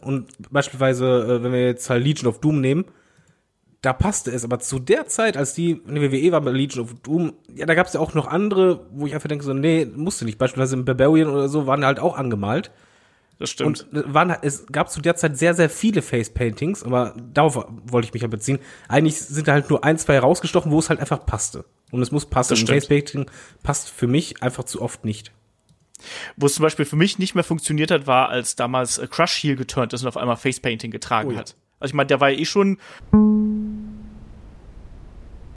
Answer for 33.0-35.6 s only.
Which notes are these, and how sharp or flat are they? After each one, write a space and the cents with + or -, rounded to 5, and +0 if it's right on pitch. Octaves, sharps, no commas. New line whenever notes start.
G#3 +40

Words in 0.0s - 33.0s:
Und beispielsweise, äh, wenn wir jetzt halt Legion of Doom nehmen, da passte es. Aber zu der Zeit, als die in der WWE war bei Legion of Doom, ja, da gab es ja auch noch andere, wo ich einfach denke, so, nee, musste nicht. Beispielsweise im Barbarian oder so waren halt auch angemalt. Das stimmt. Und äh, waren, es gab zu der Zeit sehr, sehr viele Face-Paintings, aber darauf wollte ich mich ja beziehen. Eigentlich sind da halt nur ein, zwei rausgestochen, wo es halt einfach passte. Und es muss passen. Face-Painting passt für mich einfach zu oft nicht. Wo es zum Beispiel für mich nicht mehr funktioniert hat, war, als damals äh, Crush Heel geturnt ist und auf einmal Facepainting getragen Oh ja. hat. Also ich meine, der war ja eh schon